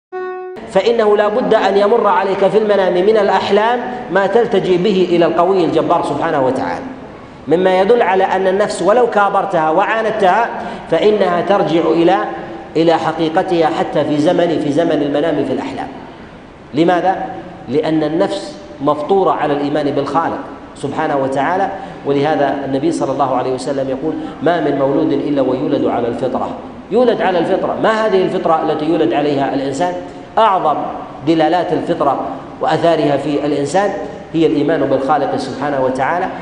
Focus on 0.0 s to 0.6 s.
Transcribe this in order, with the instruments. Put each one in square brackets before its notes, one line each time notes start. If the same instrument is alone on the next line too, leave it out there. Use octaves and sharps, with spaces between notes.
[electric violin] F#4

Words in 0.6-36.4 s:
فإنه لا بد أن يمر عليك في المنام من الأحلام ما تلتجئ به إلى القوي الجبار سبحانه وتعالى. مما يدل على أن النفس ولو كابرتها وعاندتها فإنها ترجع إلى إلى حقيقتها حتى في زمن في زمن المنام في الأحلام. لماذا؟ لأن النفس مفطورة على الإيمان بالخالق سبحانه وتعالى ولهذا النبي صلى الله عليه وسلم يقول ما من مولود إلا ويولد على الفطرة. يولد على الفطرة. ما هذه الفطرة التي يولد عليها الإنسان؟ أعظم دلالات الفطرة وأثارها في الإنسان هي الإيمان بالخالق سبحانه وتعالى